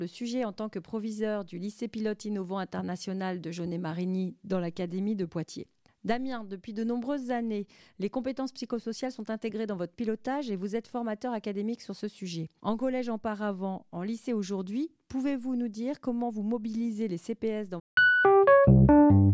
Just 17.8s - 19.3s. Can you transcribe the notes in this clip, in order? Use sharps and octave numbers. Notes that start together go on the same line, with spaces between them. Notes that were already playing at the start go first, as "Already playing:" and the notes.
F#6
G4
C#5
C2
D4
G2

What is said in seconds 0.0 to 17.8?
le sujet en tant que proviseur du lycée pilote innovant international de Jaunet-Marigny dans l'Académie de Poitiers. Damien, depuis de nombreuses années, les compétences psychosociales sont intégrées dans votre pilotage et vous êtes formateur académique sur ce sujet. En collège auparavant, en lycée aujourd'hui, pouvez-vous nous dire comment vous mobilisez les CPS dans